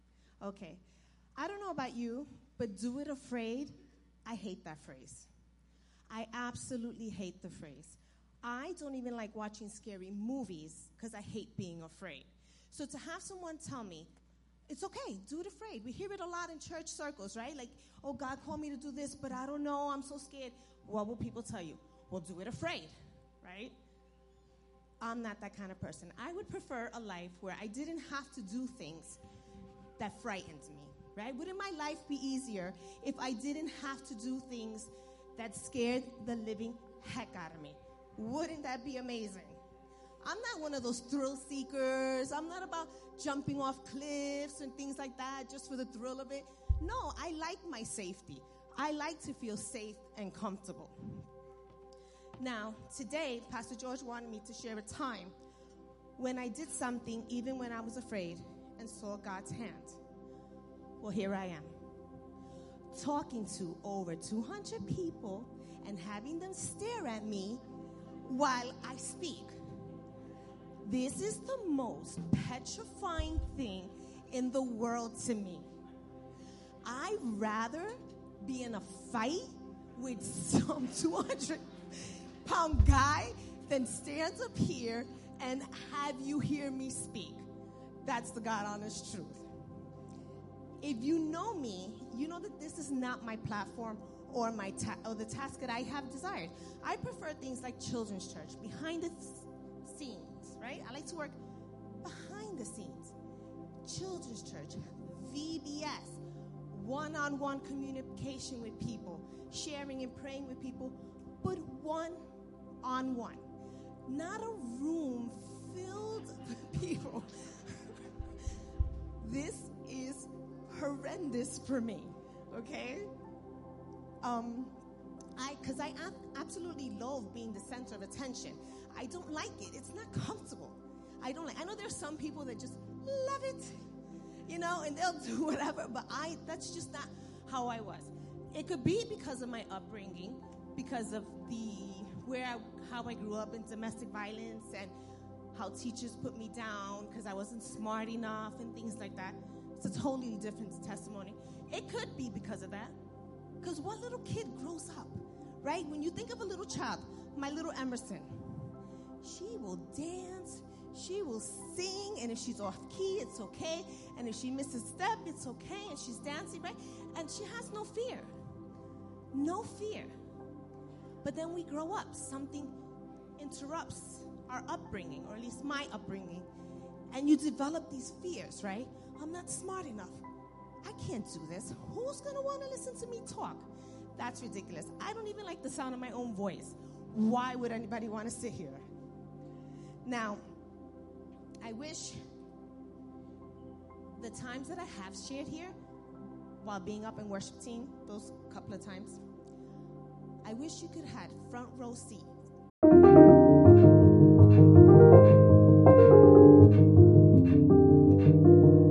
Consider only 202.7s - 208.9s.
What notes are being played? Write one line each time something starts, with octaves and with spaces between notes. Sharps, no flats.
D#4
F2 F4
G4
D3
D#4
F2 D#4
D3
G#2 F4
D#3 D#4
G#2
D#3
G#2
D#3
G#2 F4
G4
D#3
A#4
G#2 C5
D#3
G#2
D#3
G2 C5
A#4
D3
G#4
G2 G4
G#4
D3
G#2
D#3
G#2 F4
D#3
F2
D3
F2 G4
D3
G2
D#3
G2 F4
D#3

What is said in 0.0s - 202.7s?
Okay. I don't know about you, but do it afraid, I hate that phrase. I absolutely hate the phrase. I don't even like watching scary movies because I hate being afraid. So to have someone tell me, it's okay, do it afraid. We hear it a lot in church circles, right? Like, oh, God called me to do this, but I don't know, I'm so scared. What will people tell you? Well, do it afraid, right? I'm not that kind of person. I would prefer a life where I didn't have to do things that frightened me, right? Wouldn't my life be easier if I didn't have to do things that scared the living heck out of me? Wouldn't that be amazing? I'm not one of those thrill seekers. I'm not about jumping off cliffs and things like that just for the thrill of it. No, I like my safety. I like to feel safe and comfortable. Now, today, Pastor George wanted me to share a time when I did something even when I was afraid and saw God's hand. Well, here I am, talking to over 200 people and having them stare at me while I speak. This is the most petrifying thing in the world to me. I'd rather be in a fight with some 200 pound guy then stands up here and have you hear me speak. That's the God honest truth. If you know me, you know that this is not my platform or my ta- or the task that I have desired. I prefer things like children's church, behind the scenes, right? I like to work behind the scenes. Children's church, VBS, one on one communication with people, sharing and praying with people, but one on one. Not a room filled with people. this is horrendous for me, okay? Um, I, because I ab- absolutely love being the center of attention. I don't like it. It's not comfortable. I don't like. I know there's some people that just love it, you know, and they'll do whatever. But I, that's just not how I was. It could be because of my upbringing, because of the where I, how I grew up in domestic violence and how teachers put me down because I wasn't smart enough and things like that. It's a totally different testimony. It could be because of that. Because what little kid grows up, right? When you think of a little child, my little Emerson, she will dance, she will sing, and if she's off key, it's okay. And if she misses step, it's okay, and she's dancing, right? And she has no fear. No fear. But then we grow up, something interrupts our upbringing, or at least my upbringing, and you develop these fears, right? I'm not smart enough. I can't do this. Who's going to want to listen to me talk? That's ridiculous. I don't even like the sound of my own voice. Why would anybody want to sit here? Now, I wish the times that I have shared here while being up in worship team, those couple of times, I wish you could have front row seat